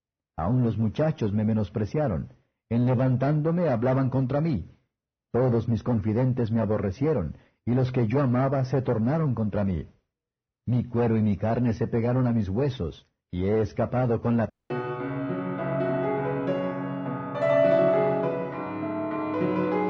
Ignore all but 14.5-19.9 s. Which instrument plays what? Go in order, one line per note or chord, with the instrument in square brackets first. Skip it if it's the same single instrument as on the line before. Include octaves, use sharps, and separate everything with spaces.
[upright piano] B2 F#4
C#2
F#3
C#2 E4
F#4
B2
G#4
C#2
B4
F#3 C#5
C#2
B2
C#2 D5
E5
D5
F#3 F#4
E4
F#4
C#2 G#4
F#3 B4
G#2
A3
G#2
B4
F#3
B4
G#4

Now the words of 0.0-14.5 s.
Aun los muchachos me menospreciaron. En levantándome hablaban contra mí. Todos mis confidentes me aborrecieron, y los que yo amaba se tornaron contra mí. Mi cuero y mi carne se pegaron a mis huesos, y he escapado con la